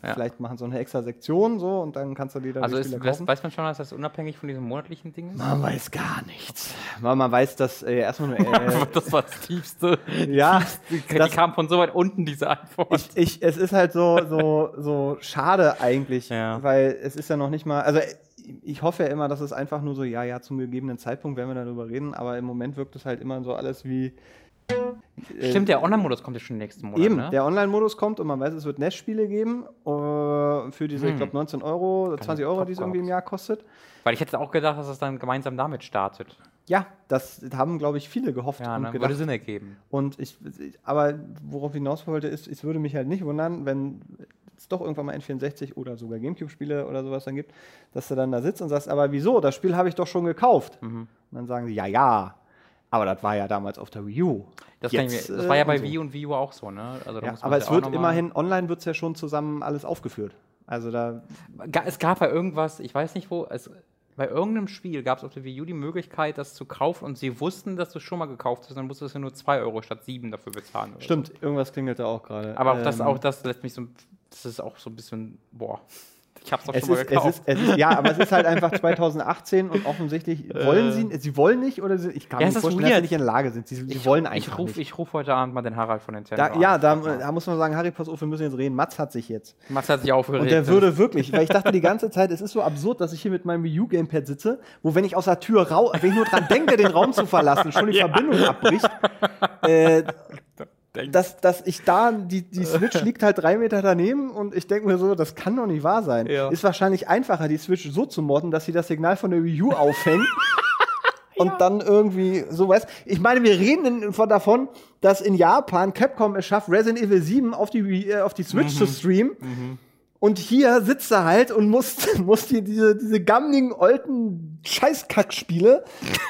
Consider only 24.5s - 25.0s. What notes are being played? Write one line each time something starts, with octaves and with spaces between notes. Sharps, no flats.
B3